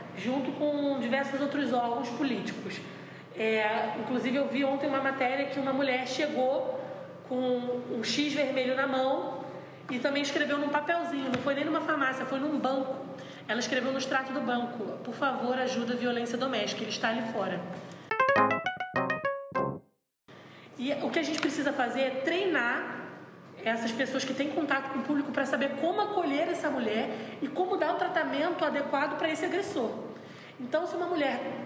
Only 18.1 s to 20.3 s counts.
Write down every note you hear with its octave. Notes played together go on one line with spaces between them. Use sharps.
A4
C5
C#5
A2 G#3 C4 D#5
E5
F#5
F#5
C3 F#3 C4 D#5
D#5
C#5
C#2 C3 F#3 C4 C5